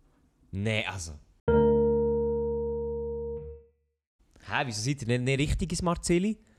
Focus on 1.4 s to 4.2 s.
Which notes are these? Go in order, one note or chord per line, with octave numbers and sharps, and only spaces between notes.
D2 A#4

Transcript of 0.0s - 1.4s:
Nein, also.